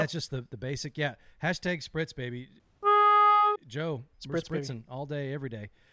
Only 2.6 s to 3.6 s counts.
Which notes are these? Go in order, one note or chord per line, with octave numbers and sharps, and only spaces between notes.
G#4